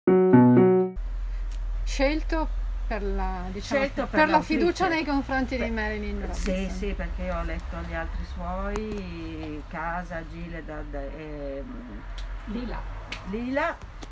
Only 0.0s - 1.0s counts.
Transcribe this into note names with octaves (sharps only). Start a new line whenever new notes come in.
F#3
B2
F#3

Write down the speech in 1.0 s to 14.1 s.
Scelto per la, diciamo, per per la fiducia nei confronti Beh, di Marilyn Robinson. Sì, sì, perché io ho letto gli altri suoi, Casa, Giledad e Lila. Lila.